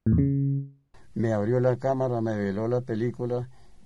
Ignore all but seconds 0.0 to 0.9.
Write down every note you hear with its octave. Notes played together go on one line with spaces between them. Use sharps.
A2
E2
C#3